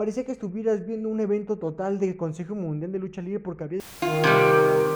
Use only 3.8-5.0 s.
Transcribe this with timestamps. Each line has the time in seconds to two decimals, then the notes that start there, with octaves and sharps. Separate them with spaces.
4.02 D#3 F4
4.24 C3 G3